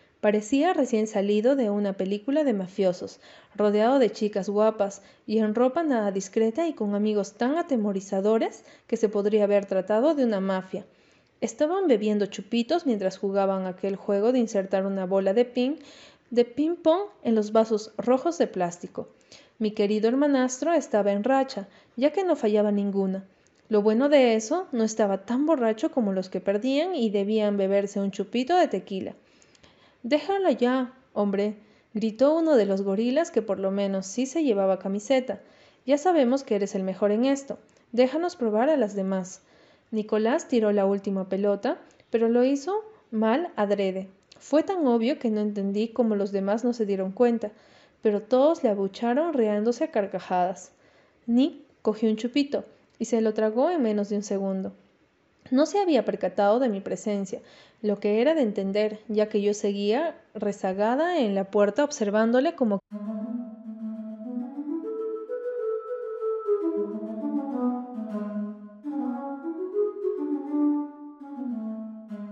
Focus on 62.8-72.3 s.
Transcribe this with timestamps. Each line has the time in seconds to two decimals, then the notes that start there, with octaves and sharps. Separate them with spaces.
62.91 G#3
63.05 A3
63.21 B3
63.64 A3
63.79 A3
63.95 A3
64.09 A3
64.23 B3
64.39 C#4
64.54 D4
64.68 E4
64.83 A4
64.98 A4
65.13 A4
65.28 B4
65.43 B4
65.58 A4
65.87 B4
66.01 A4
66.17 A4
66.45 G#4
66.61 E4
66.76 G#3
66.91 A3
67.05 A3
67.20 D4
67.35 C#4
67.50 B3
67.94 A3
68.09 G#3
68.84 D4
68.90 C#4
68.98 B3
69.05 C#4
69.42 E4
69.57 F#4
69.72 G#4
70.02 F#4
70.17 D4
70.31 C#4
70.46 D4
71.20 C#4
71.35 B3
71.49 A3
72.09 G#3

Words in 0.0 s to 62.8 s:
Parecía recién salido de una película de mafiosos, rodeado de chicas guapas y en ropa nada discreta y con amigos tan atemorizadores que se podría haber tratado de una mafia. Estaban bebiendo chupitos mientras jugaban aquel juego de insertar una bola de ping de ping pong en los vasos rojos de plástico. Mi querido hermanastro estaba en racha, ya que no fallaba ninguna. Lo bueno de eso, no estaba tan borracho como los que perdían y debían beberse un chupito de tequila. Déjala ya, hombre, gritó uno de los gorilas que por lo menos sí se llevaba camiseta. Ya sabemos que eres el mejor en esto. Déjanos probar a las demás. Nicolás tiró la última pelota, pero lo hizo mal adrede. Fue tan obvio que no entendí cómo los demás no se dieron cuenta, pero todos le abucharon riéndose a carcajadas. Nick cogió un chupito y se lo tragó en menos de un segundo. No se había percatado de mi presencia, lo que era de entender, ya que yo seguía rezagada en la puerta observándole como